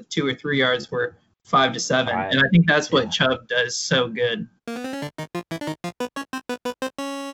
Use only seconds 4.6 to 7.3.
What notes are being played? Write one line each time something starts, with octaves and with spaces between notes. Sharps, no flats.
A#3
B3
C4
C#4
D3 D4
D#3 D#4
F3 F4
E3 E4
D4
D#3 D#4
F3 F4
B3 B4
C#4 C#5
C4 C5
B3 B4
B3 B4
C4 C5
C#4 C#5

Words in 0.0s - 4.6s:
of two or three yards were five to seven. Right. And I think that's what yeah. Chubb does so good,